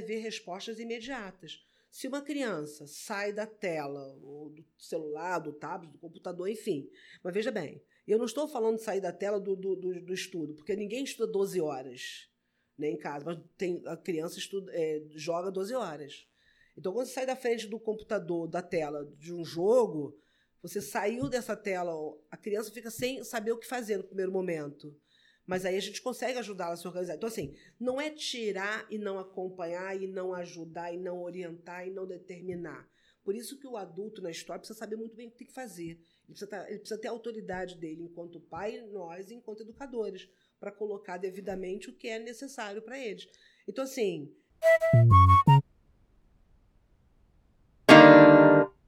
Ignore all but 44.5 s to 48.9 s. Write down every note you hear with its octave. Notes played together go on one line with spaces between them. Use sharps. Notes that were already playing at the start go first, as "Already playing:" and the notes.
E5
E5
A#2
F#2 C#6
C#6
C#3 A#5
D3 D#3 G3 A#3 D4 D#4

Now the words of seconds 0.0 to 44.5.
ver respostas imediatas. Se uma criança sai da tela, do celular, do tablet, do computador, enfim. Mas veja bem, eu não estou falando de sair da tela do, do, do, do estudo, porque ninguém estuda 12 horas. Nem em casa, mas tem, a criança estuda, é, joga 12 horas. Então, quando você sai da frente do computador, da tela de um jogo, você saiu dessa tela, a criança fica sem saber o que fazer no primeiro momento. Mas aí a gente consegue ajudá-la a se organizar. Então, assim, não é tirar e não acompanhar, e não ajudar, e não orientar, e não determinar. Por isso que o adulto na história precisa saber muito bem o que tem que fazer. Ele precisa, tá, ter a autoridade dele enquanto pai, nós, enquanto educadores, para colocar devidamente o que é necessário para eles. Então, assim,